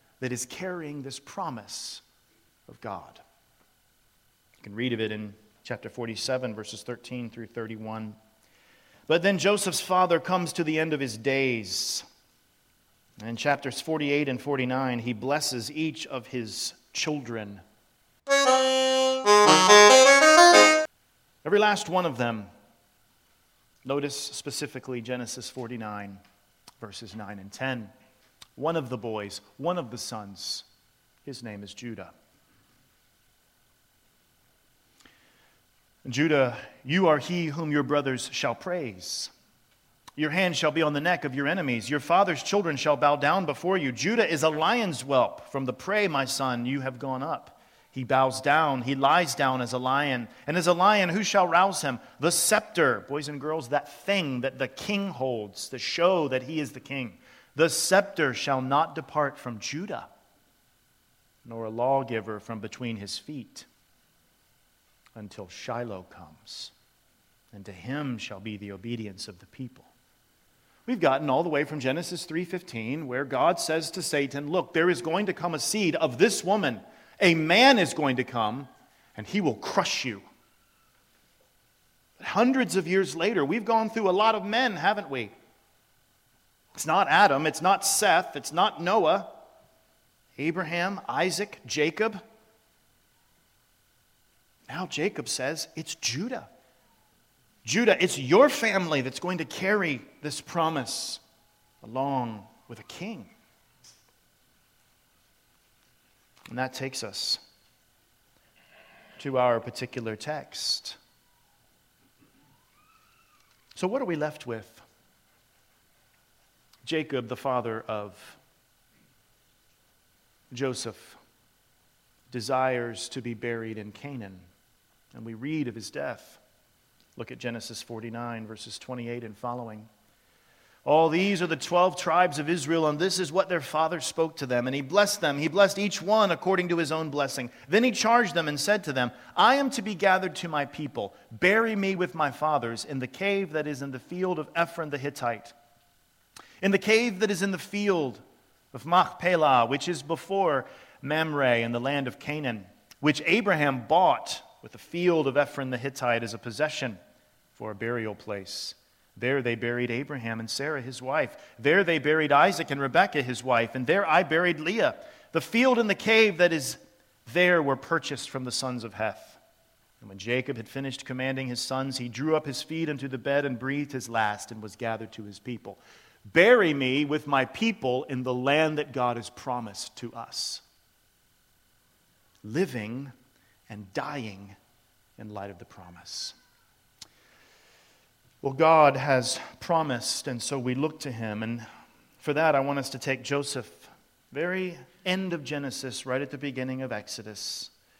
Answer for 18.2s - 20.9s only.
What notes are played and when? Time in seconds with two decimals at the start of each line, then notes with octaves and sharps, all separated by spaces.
18.29 C#4
18.46 C4
19.25 G#3
19.46 D#3 F#3
19.68 G#3
19.89 C4
20.05 C#4
20.21 D#4
20.37 F4
20.53 G#3 C4 D#4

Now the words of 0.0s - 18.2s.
that is carrying this promise of God. You can read of it in chapter 47, verses 13 through 31. But then Joseph's father comes to the end of his days. In chapters 48 and 49, he blesses each of his children,